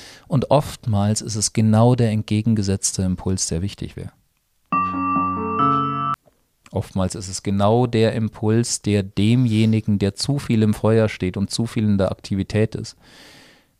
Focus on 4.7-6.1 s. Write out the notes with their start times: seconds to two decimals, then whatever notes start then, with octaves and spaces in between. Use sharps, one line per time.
4.72 F#2 D6
4.93 C#4
5.16 F#2
5.37 A3
5.59 C#3 E6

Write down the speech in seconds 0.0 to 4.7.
Und oftmals ist es genau der entgegengesetzte Impuls, der wichtig wäre.